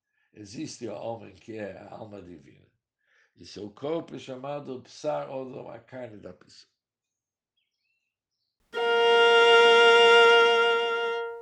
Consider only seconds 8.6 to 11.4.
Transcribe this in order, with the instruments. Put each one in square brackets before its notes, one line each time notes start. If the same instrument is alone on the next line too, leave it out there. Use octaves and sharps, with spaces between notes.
[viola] A#4 F5